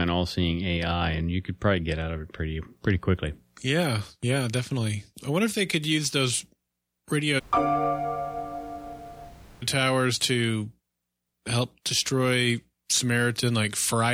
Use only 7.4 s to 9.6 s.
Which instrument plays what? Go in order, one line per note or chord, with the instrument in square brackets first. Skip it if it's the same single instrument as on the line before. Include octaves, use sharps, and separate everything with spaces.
[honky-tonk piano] D3 A#4 C#5 F5 F#5 D6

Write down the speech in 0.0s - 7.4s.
an all-seeing AI, and you could probably get out of it pretty pretty quickly. Yeah, yeah, definitely. I wonder if they could use those radio